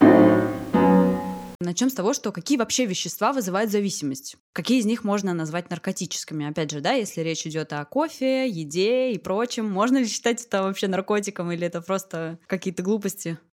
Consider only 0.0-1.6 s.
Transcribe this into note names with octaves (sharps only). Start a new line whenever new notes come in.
A1 A2 F#3 C4 D#4
F#2 F#3 B3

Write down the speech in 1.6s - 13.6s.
Начнем с того, что какие вообще вещества вызывают зависимость? Какие из них можно назвать наркотическими? Опять же, да, если речь идет о кофе, еде и прочем, можно ли считать это вообще наркотиком или это просто какие-то глупости?